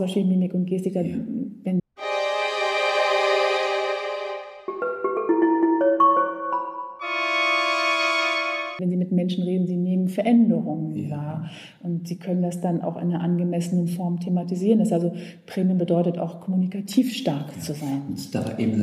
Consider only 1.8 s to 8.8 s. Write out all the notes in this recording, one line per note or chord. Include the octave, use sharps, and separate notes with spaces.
G4 G#4 C5 D5 D#5 G5
G4
B4
G4
A4
E4
E4
E4
C#5
C#6
C5
B5
E4 F4 D5 C#6 D#6